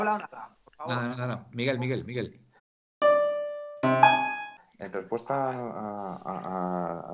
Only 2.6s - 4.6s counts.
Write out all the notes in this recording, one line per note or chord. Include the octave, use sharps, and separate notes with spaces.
D5
C3
G#5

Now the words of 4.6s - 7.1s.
En respuesta a,